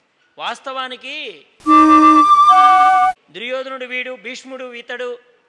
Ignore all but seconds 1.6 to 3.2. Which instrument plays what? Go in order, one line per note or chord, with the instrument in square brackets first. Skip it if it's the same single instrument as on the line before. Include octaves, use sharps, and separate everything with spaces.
[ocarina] D#4 [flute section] D6
[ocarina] F#5